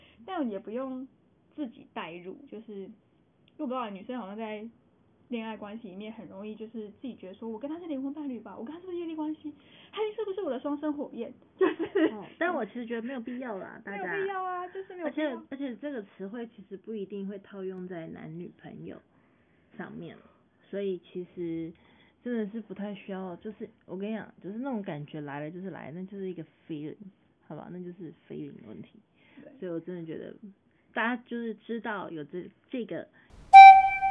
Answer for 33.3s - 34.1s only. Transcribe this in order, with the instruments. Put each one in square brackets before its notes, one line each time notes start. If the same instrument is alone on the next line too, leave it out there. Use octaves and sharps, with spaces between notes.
[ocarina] G5